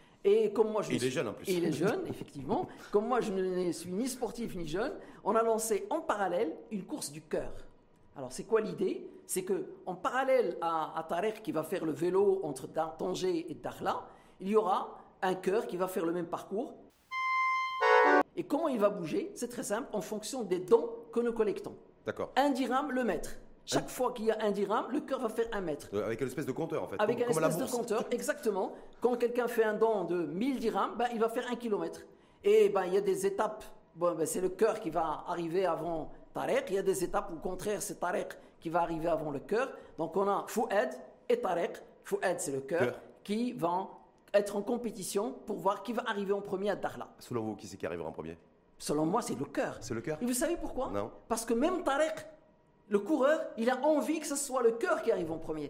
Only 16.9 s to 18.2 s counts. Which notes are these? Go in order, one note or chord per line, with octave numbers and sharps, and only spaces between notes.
C6
A4 B4 C#5 F#5 A#5
D4 F#4 G4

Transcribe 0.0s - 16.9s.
Et comme moi, je il est jeune en plus. il est jeune, effectivement. comme moi, je ne suis ni sportif ni jeune, on a lancé en parallèle une course du cœur. Alors, c'est quoi l'idée? C'est que en parallèle à, à Tarek qui va faire le vélo entre Tanger et Dakhla, il y aura un cœur qui va faire le même parcours.